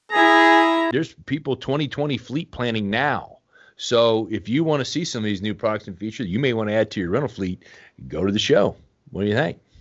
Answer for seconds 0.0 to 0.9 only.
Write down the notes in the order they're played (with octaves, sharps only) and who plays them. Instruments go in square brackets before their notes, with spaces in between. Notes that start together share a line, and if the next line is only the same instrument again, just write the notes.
[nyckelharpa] E4 A#5 [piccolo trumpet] G#4